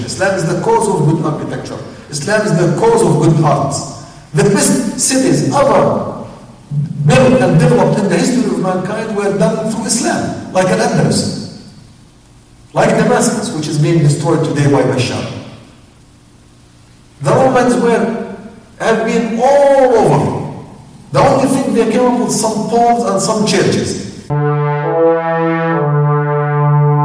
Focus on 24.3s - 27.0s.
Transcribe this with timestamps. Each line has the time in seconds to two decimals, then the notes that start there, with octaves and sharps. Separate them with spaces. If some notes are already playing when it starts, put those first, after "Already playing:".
Already playing: D3
24.82 E3
25.69 D3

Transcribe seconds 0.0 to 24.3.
Islam is the cause of good architecture. Islam is the cause of good arts. The best cities ever built and developed in the history of mankind were done through Islam, like Al-Andalus, like Damascus, which is being destroyed today by Bashar. The Romans were, have been all over. The only thing they came up with some poles and some churches.